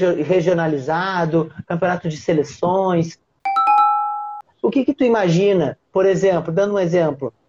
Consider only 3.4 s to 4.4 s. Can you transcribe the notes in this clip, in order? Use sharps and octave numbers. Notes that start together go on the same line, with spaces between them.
G5
E6
G#5
E6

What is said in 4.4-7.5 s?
O que, que tu imagina, por exemplo, dando um exemplo,